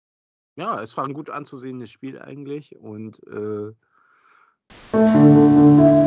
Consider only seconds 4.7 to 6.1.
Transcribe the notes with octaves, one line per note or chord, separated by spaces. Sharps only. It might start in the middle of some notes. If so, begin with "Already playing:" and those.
A3
D3
D3
D3
E4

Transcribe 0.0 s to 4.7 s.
ja, es war ein gut anzusehendes Spiel eigentlich und äh,